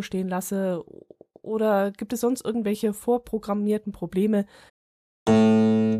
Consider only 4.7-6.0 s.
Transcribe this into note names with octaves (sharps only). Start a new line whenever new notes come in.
A2